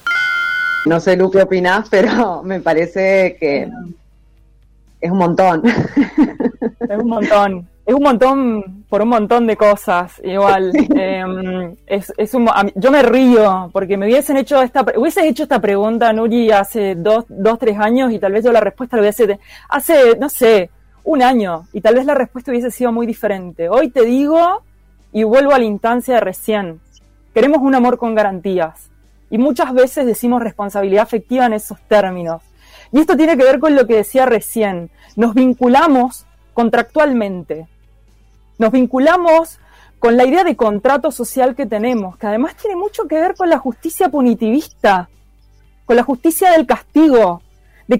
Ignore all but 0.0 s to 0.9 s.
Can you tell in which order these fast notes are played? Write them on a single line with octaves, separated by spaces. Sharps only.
F6 C7 F#6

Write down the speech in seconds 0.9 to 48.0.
no sé, Lu, qué opinás, pero me parece que es un montón. Es un montón es un montón, por un montón de cosas, igual. Em, es, es un, yo me río porque me hubiesen hecho esta, hubieses hecho esta pregunta, Nuri, hace dos, dos, tres años y tal vez yo la respuesta la hubiese, hace, no sé, un año y tal vez la respuesta hubiese sido muy diferente. Hoy te digo y vuelvo a la instancia de recién. Queremos un amor con garantías y muchas veces decimos responsabilidad afectiva en esos términos. Y esto tiene que ver con lo que decía recién. Nos vinculamos contractualmente. Nos vinculamos con la idea de contrato social que tenemos, que además tiene mucho que ver con la justicia punitivista, con la justicia del castigo, de